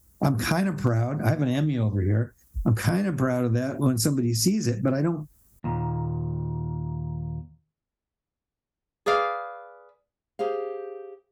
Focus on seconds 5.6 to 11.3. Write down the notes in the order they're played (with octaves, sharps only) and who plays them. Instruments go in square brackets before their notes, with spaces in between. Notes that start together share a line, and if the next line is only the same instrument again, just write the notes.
[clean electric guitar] D#2 A#2
[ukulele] G#4 B4 D5 F5
[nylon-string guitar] G4 G#4 C5 F5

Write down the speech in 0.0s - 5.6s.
I'm kind of proud. I have an Emmy over here. I'm kind of proud of that when somebody sees it, but I don't